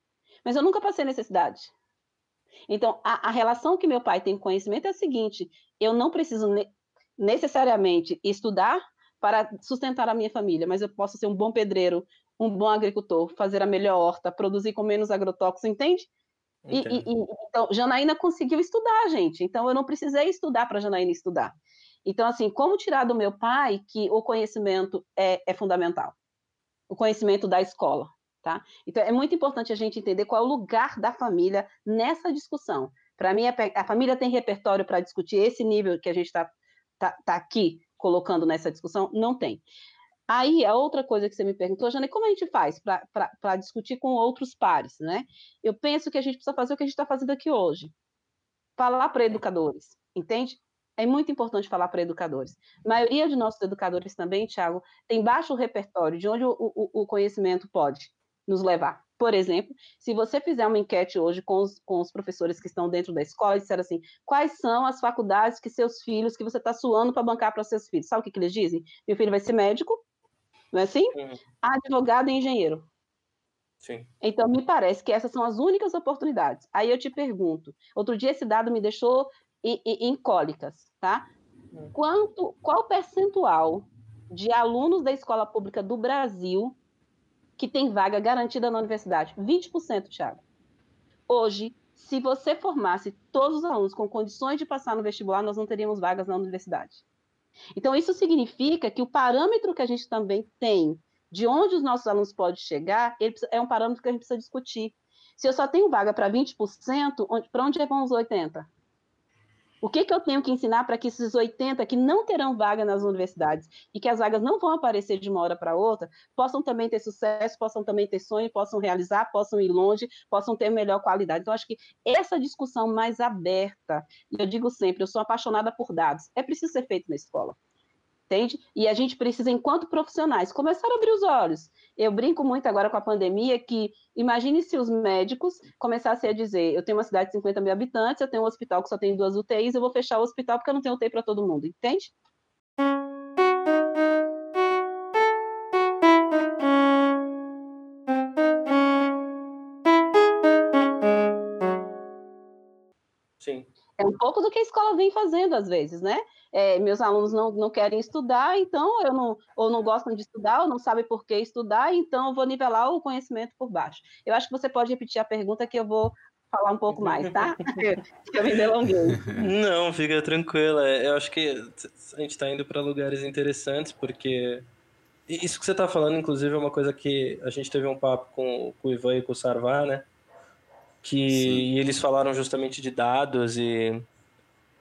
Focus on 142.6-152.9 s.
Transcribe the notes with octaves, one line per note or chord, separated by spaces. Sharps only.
C#4
F#4
D#4
D#4
F#4
A4
F#4
E4
D#4
C#4
C4
D#4
C#4
E4
G#4
D#4
C#4
G#3
F#3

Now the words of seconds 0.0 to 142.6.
Mas eu nunca passei necessidade. Então, a, a relação que meu pai tem com conhecimento é a seguinte: eu não preciso necessariamente estudar para sustentar a minha família, mas eu posso ser um bom pedreiro, um bom agricultor, fazer a melhor horta, produzir com menos agrotóxicos, entende? E, e, então, Janaína conseguiu estudar, gente. Então, eu não precisei estudar para Janaína estudar. Então, assim, como tirar do meu pai que o conhecimento é, é fundamental? O conhecimento da escola, tá? Então, é muito importante a gente entender qual é o lugar da família nessa discussão. Para mim, a, família tem repertório para discutir esse nível que a gente está tá, tá aqui colocando nessa discussão? Não tem. Aí, a outra coisa que você me perguntou, Jana, como a gente faz para discutir com outros pares, né? Eu penso que a gente precisa fazer o que a gente está fazendo aqui hoje. Falar para educadores, entende? É muito importante falar para educadores. A maioria de nossos educadores também, Thiago, tem baixo repertório de onde o, o, o conhecimento pode nos levar. Por exemplo, se você fizer uma enquete hoje com os, com os professores que estão dentro da escola e disser assim, quais são as faculdades que seus filhos, que você está suando para bancar para seus filhos? Sabe o que, que eles dizem? Meu filho vai ser médico, não é assim? Uhum. Advogado e engenheiro. Sim. Então, me parece que essas são as únicas oportunidades. Aí eu te pergunto, outro dia esse dado me deixou em cólicas, tá? Uhum. Quanto, qual percentual de alunos da escola pública do Brasil que tem vaga garantida na universidade. 20%, Thiago. Hoje, se você formasse todos os alunos com condições de passar no vestibular, nós não teríamos vagas na universidade. Então, isso significa que o parâmetro que a gente também tem de onde os nossos alunos podem chegar, é um parâmetro que a gente precisa discutir. Se eu só tenho vaga para 20%, para onde vão os 80%? O que, que eu tenho que ensinar para que esses 80 que não terão vaga nas universidades e que as vagas não vão aparecer de uma hora para outra, possam também ter sucesso, possam também ter sonho, possam realizar, possam ir longe, possam ter melhor qualidade. Então, acho que essa discussão mais aberta, e eu digo sempre, eu sou apaixonada por dados, é preciso ser feito na escola entende? E a gente precisa, enquanto profissionais, começar a abrir os olhos. Eu brinco muito agora com a pandemia que imagine se os médicos começassem a dizer: eu tenho uma cidade de 50 mil habitantes, eu tenho um hospital que só tem duas UTIs, eu vou fechar o hospital porque eu não tenho UTI para todo mundo, entende?